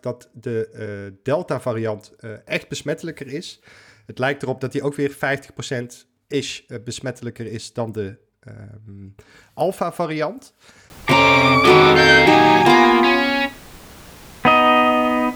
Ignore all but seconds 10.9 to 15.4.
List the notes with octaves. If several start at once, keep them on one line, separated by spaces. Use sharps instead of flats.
F2 C3 C#4 C5 A#5 D6
D#3 G#3 F#4 A4 B4
F4 A#4 G6
A#2 F#3 D#4 G4 G#5
A#3 B3 F4 D6
C#4
B3 D#4 D#5